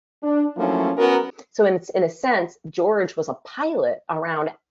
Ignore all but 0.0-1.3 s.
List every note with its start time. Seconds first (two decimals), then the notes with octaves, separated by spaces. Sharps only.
0.23 D4
0.57 F3 F#3 A3 A#3 C#4 E4
0.98 B3 C#4 F#4 A#4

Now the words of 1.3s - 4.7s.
So in, in a sense, George was a pilot around